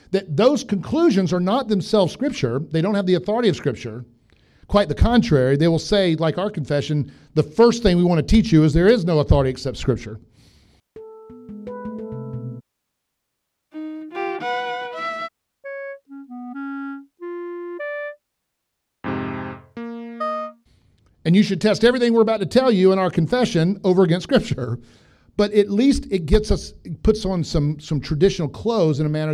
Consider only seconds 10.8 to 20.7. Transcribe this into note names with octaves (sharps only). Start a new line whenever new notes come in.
A4
B3
G#3
B4
A3
A4
C3
B2
D#4
F4 G4
B4 F#5
E5
C#5
C#4
B3
C#4
F4
D5
F2 G#2 C3
A#3
D#5